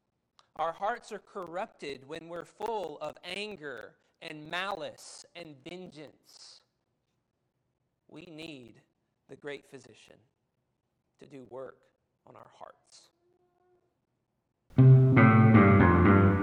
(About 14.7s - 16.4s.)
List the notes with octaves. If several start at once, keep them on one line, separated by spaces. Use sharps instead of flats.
C3
A2
G2
F2
G2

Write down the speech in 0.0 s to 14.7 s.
Our hearts are corrupted when we're full of anger and malice and vengeance. We need the great physician to do work on our hearts.